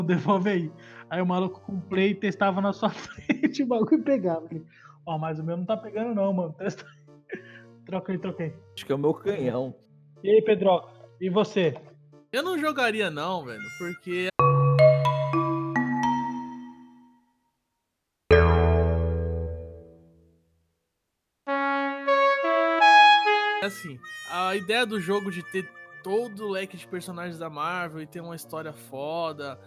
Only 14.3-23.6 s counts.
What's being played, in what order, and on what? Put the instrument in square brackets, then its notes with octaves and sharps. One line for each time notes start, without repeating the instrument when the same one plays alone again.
[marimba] C#3
D#5
B5
E4
B3
A#5
[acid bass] E2 [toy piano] A4 D5
[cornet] C#4
C#5
E4
G#5
G#4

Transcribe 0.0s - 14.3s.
devolve aí. Aí o maluco com play testava na sua frente o bagulho e pegava. Ó, mas o meu não tá pegando não, mano. Testa aí. Troquei, troquei. Acho que é o meu canhão. E aí, Pedro? E você? Eu não jogaria, não, velho. Porque,